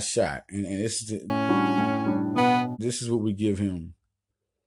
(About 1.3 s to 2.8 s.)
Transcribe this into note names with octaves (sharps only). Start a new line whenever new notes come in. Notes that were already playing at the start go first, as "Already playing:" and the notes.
Already playing: A2 C#4
G3 D4 F#4
A2
G3 D4
B2 B3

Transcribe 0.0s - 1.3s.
shot, and, and this is